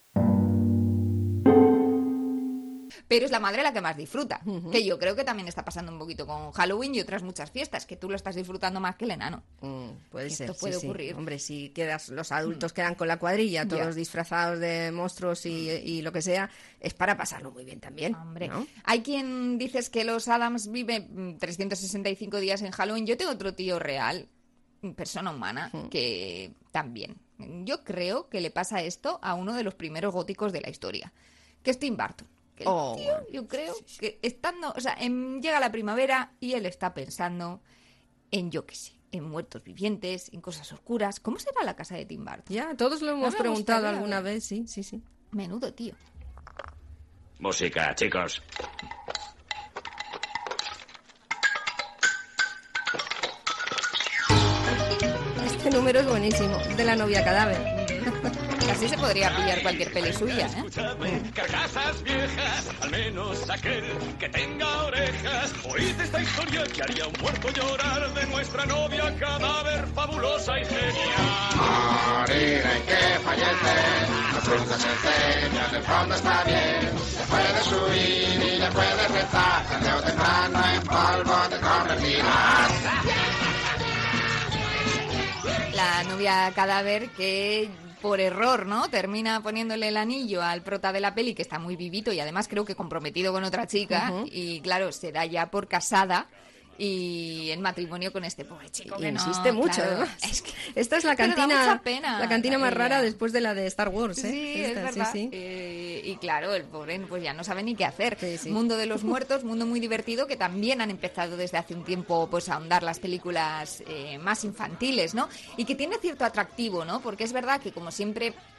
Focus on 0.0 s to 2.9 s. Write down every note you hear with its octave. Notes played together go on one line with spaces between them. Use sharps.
G2 A#2
C4 G#4 A4 F5 F#5 C6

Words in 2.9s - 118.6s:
pero es la madre la que más disfruta. Que yo creo que también está pasando un poquito con Halloween y otras muchas fiestas, que tú lo estás disfrutando más que el enano. Mm, puede Que ser. esto puede sí, sí. ocurrir. Mm. Hombre, si quedas, los adultos quedan con la cuadrilla, todos Ya. disfrazados de monstruos y, y lo que sea, es para pasarlo muy bien también. Hombre, ¿no? Hay quien dices que los Adams viven mm, 365 días en Halloween. Yo tengo otro tío real, mm, persona humana, que también. Yo creo que le pasa esto a uno de los primeros góticos de la historia, que es Tim Burton. Que el Oh. tío, yo creo que estando, o sea, en- llega la primavera y él está pensando en, yo qué sé, en muertos vivientes, en cosas oscuras. ¿Cómo será la casa de Tim Burton? Ya, todos lo hemos preguntado alguna vez, sí, sí, sí. Menudo tío. Música, chicos. Este número es buenísimo, de la novia cadáver. Así se podría pillar cualquier peli suya, ¿eh? Escuchadme, carcasas viejas, al menos aquel que tenga orejas. Oíd esta historia que haría un muerto llorar de nuestra novia cadáver fabulosa y genial. Morir en que fallece, no cruzas el techo, en el fondo está bien. Le puedes huir y le puedes rezar, tarde o temprano en polvo te convertirás. la novia cadáver que por error, ¿no? Termina poniéndole el anillo al prota de la peli, que está muy vivito y además creo que comprometido con otra chica. Y claro, se da ya por casada y en matrimonio con este pobre chico. que no, Insiste mucho, claro, además. es que- Esta es la cantina, pena, la cantina más rara después de la de Star Wars, ¿eh? Sí, Esta, es verdad. sí. Eh, y claro, el pobre pues ya no sabe ni qué hacer. Mundo de los muertos, mundo muy divertido que también han empezado desde hace un tiempo pues a ahondar las películas eh, más infantiles, ¿no? Y que tiene cierto atractivo, ¿no? Porque es verdad que como siempre,